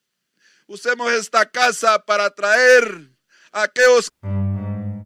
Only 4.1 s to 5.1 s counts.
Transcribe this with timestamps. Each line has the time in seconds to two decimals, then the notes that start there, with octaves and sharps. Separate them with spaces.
4.23 G2
4.54 G#2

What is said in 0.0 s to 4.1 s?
Usemos esta casa para traer a aquellos